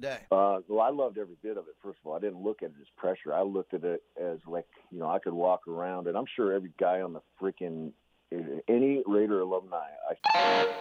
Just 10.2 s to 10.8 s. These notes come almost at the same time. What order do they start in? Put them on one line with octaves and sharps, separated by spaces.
G#5 A5 F5 C#5 A#4